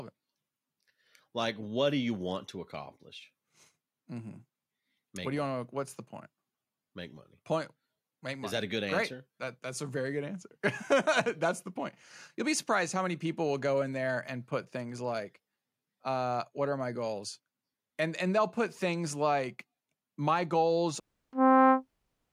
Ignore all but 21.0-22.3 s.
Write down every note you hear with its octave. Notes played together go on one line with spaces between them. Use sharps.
C4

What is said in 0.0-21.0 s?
of it. like what do you want to accomplish? hmm Make What do you want to? What's the point? make money? Point. Make money. Is that a good Great. answer? That that's a very good answer. that's the point. You'll be surprised how many people will go in there and put things like, uh, "What are my goals?" and and they'll put things like, "My goals